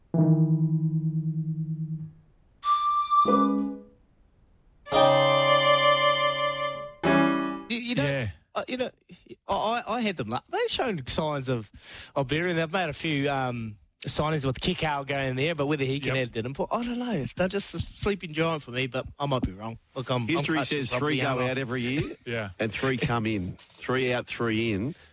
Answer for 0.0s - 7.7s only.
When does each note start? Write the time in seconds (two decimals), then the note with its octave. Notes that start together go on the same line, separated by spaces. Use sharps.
0.14 D#3 E3
2.64 D6
3.25 G#3 C#4 B4
4.92 C#3 D#4 D5 G5 C6
7.04 E3 G3 C#4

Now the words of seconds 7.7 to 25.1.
You, you know, Yeah. Uh, you know, I, I had them. They've shown signs of of better, they've made a few um, signings with Kikau going there. But whether he can Yep. add to them, I don't know. They're just a sleeping giant for me. But I might be wrong. Look, I'm History I'm says three go out every year, Yeah. and three come in. Three out, three in.